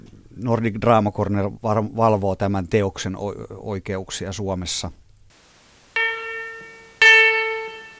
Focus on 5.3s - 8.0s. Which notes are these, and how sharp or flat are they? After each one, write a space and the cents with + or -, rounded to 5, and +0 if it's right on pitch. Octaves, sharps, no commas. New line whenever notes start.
A4 +45
A4 +15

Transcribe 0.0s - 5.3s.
Nordic Drama Corner valvoo tämän teoksen oikeuksia Suomessa–